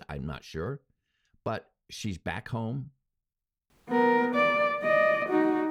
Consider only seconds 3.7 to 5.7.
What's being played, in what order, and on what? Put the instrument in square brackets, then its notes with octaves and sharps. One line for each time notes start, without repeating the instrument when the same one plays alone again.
[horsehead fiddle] B3 A#4
D5
D5 D#5
D#4 F#4